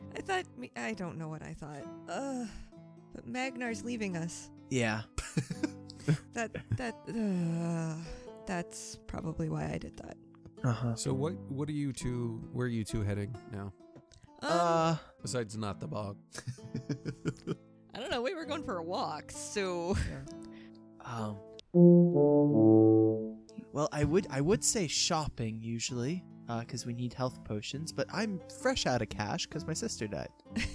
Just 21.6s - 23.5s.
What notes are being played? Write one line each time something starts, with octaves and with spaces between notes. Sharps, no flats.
F3
D3
A2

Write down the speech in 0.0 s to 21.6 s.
I thought. me- I don't know what I thought. Uh, but Magnar's leaving us. Yeah. That. That. Uh, that's probably why I did that. Uh huh. So what what are you two? Where are you two heading now? Um, Uh, Besides not the bog. I don't know. We were going for a walk, so. um,